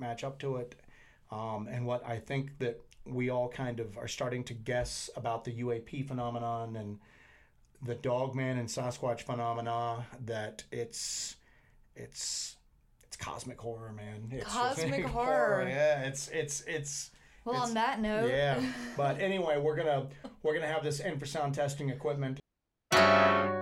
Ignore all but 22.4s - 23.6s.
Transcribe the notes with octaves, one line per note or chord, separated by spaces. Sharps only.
G2 C#3 F3 A3 F#4 C#5 E5